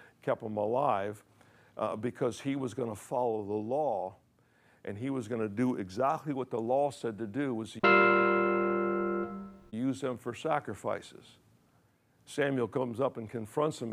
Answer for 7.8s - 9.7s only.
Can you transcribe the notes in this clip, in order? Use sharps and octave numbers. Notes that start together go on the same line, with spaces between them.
G3 F4 A#4 E6 F6 C7